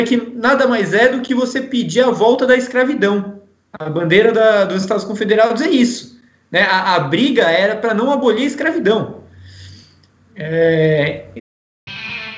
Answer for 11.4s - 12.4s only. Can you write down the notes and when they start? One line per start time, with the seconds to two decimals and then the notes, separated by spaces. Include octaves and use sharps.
11.88 G3
11.96 A3
12.09 A#3
12.17 A3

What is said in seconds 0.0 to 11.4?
que nada mais é do que você pedir a volta da escravidão. A bandeira da, dos Estados Confederados é isso. Né? A, a briga era para não abolir a escravidão. É,